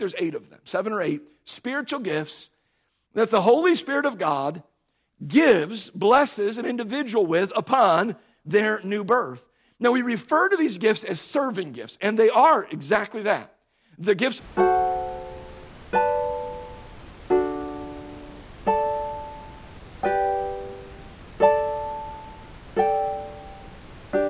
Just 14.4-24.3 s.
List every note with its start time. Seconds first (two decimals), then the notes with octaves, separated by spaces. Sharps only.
14.57 F#4 A4 C5 F#5
15.93 B4 D5 A5
17.30 D4 F#4 A4
18.66 A4 D5 A5
20.03 G4 B4 D5 G5
21.40 A4 D5 A5
22.76 A4 D5 G5
24.13 D4 G4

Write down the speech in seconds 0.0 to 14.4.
there's eight of them, seven or eight spiritual gifts that the Holy Spirit of God gives, blesses an individual with upon their new birth. Now, we refer to these gifts as serving gifts, and they are exactly that. The gifts